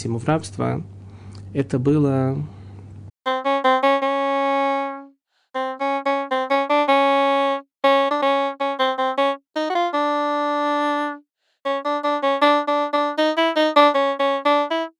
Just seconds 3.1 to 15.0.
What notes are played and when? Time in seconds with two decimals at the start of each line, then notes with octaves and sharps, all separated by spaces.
3.26 C4
3.45 C#4
3.64 C4
3.83 C#4
4.02 C#4
5.55 C4
5.80 C#4
6.06 C#4
6.31 C4
6.50 C#4
6.70 D4
6.88 C#4
7.84 C#4
8.11 D4
8.22 C#4
8.60 C#4
8.79 C4
8.98 C4
9.18 C#4
9.56 D#4
9.70 F#4
9.75 F4
9.94 D4
11.65 C#4
11.85 D4
12.04 D4
12.23 C#4
12.42 D4
12.67 D4
12.93 D4
13.18 D#4
13.37 E4
13.56 D#4
13.76 D4
13.94 C#4
14.20 C#4
14.46 D4
14.71 E4